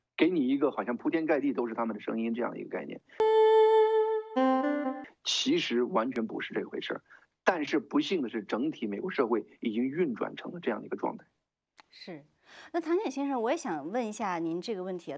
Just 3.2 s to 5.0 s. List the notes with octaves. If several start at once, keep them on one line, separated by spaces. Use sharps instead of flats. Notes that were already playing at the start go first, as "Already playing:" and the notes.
Already playing: A4
C4
D4
C4